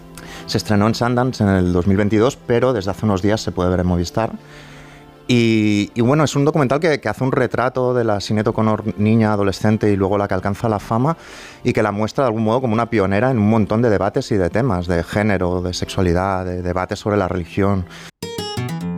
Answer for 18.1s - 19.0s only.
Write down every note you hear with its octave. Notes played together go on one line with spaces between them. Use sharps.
A#4
G#4
B2
E3
F2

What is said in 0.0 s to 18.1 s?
Se estrenó en Sundance en el 2022, pero desde hace unos días se puede ver en Movistar. Y, bueno, es un documental que, hace un retrato de la Sinead O'Connor niña, adolescente y luego la que alcanza la fama y que la muestra de algún modo como una pionera en un montón de debates y de temas, de género, de sexualidad, de debates sobre la religión,